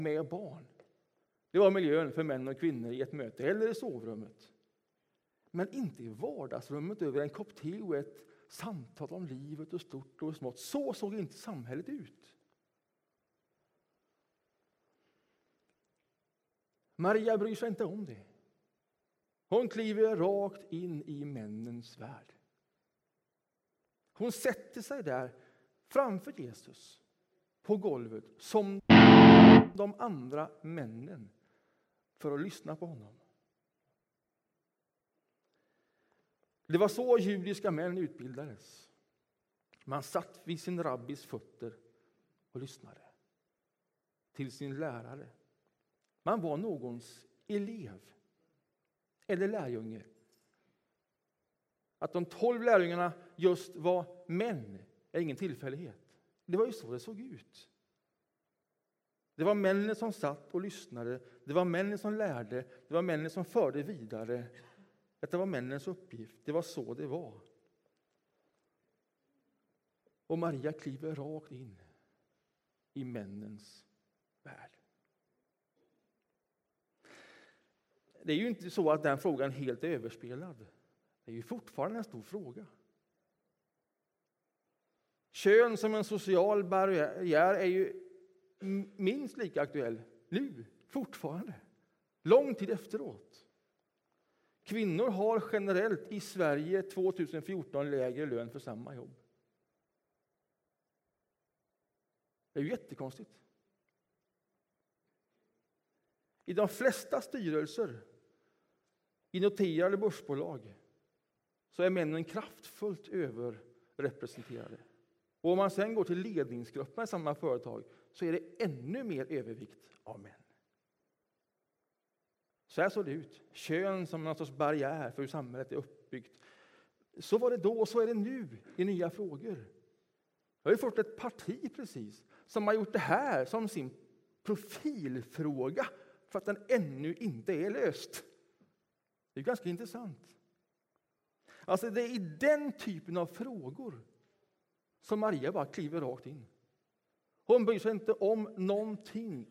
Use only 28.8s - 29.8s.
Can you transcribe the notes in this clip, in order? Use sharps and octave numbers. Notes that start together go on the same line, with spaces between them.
F2 A2